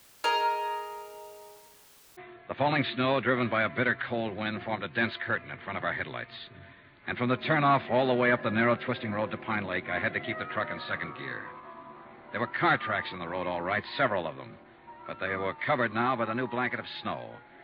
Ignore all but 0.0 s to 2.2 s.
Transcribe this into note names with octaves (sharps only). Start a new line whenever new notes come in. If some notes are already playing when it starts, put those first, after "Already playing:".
G#4 A#4 D#5 A#5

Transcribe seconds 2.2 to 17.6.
The falling snow, driven by a bitter cold wind, formed a dense curtain in front of our headlights. And from the turnoff all the way up the narrow twisting road to Pine Lake, I had to keep the truck in second gear. There were car tracks in the road, all right, several of them. But they were covered now by the new blanket of snow.